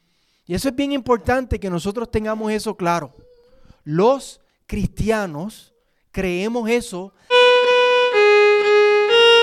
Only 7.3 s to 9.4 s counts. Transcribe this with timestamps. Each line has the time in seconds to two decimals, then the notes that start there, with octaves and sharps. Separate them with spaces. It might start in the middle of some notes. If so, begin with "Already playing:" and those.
Already playing: B4
7.65 B4
8.14 G#4
8.62 G#4
9.10 A#4